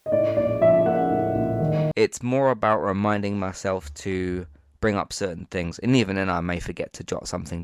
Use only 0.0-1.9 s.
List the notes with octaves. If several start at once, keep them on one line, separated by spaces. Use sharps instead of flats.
D#5
A2 D5
A#1 D5
F3 E5
A#3 F#5
A2
A#1
D#3